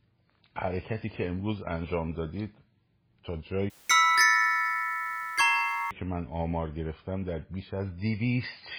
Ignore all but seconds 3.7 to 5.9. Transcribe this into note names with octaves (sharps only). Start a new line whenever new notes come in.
B5 E6 F6 B6 C#7
A6 A#6 C#7
A#5 C#6 G#6 C7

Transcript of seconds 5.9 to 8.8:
که من آمار گرفتم در بیش از دیویست